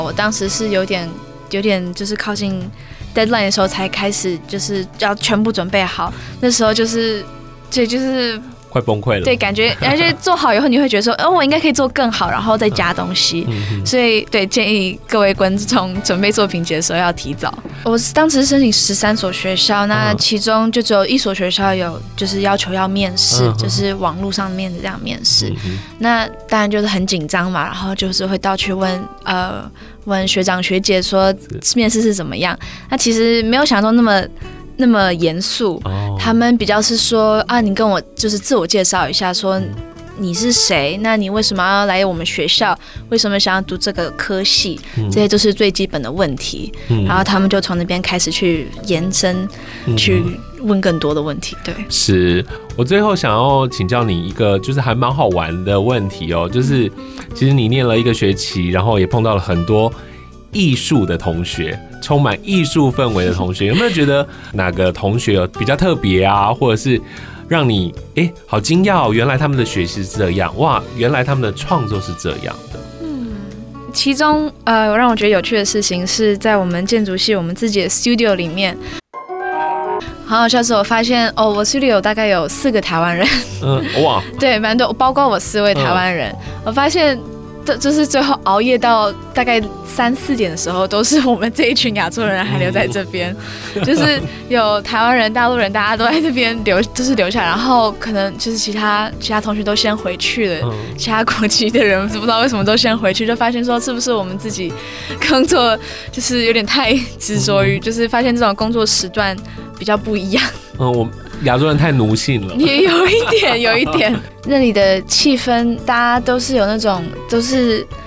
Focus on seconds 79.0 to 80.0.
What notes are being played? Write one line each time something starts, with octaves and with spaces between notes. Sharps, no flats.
C6
F#4
G5
D#4
F#3
G#3